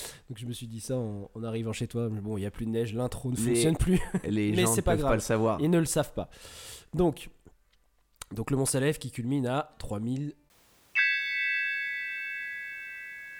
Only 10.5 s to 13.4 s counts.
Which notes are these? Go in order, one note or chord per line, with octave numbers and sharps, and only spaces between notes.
G6 G#6 B6 C#7 E7